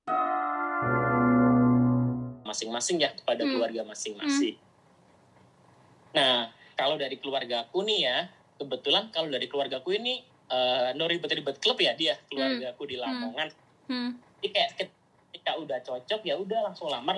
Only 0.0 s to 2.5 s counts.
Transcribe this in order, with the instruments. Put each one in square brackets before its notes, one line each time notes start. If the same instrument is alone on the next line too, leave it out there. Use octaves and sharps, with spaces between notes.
[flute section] D4 F4 [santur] D#5 E5 F#5
[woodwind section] C#2 B3 [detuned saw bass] B2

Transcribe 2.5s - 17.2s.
masing-masing ya, kepada Hmm. keluarga masing-masing. Nah, kalau dari keluarga aku nih ya, kebetulan kalau dari keluarga aku ini eh, no ribet-ribet klub ya dia, keluarga aku di Lamongan. Hmm. Jadi kayak ketika udah cocok ya udah langsung lamar,